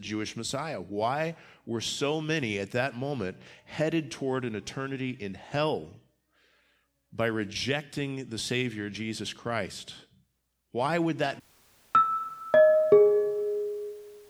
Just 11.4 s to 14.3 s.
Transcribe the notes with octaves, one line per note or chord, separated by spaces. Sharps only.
E6
D#5
G#4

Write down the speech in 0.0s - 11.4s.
Jewish Messiah. Why were so many at that moment headed toward an eternity in hell by rejecting the Savior, Jesus Christ? Why would that